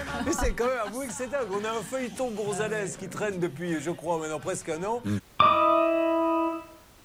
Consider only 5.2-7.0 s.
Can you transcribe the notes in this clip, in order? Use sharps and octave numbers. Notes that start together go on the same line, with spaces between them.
E4 D#5 D6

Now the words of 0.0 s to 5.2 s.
Mais c'est quand même, avouez que c'est dingue. On a un feuilleton Gonzalez qui traîne depuis, je crois, maintenant presque un an.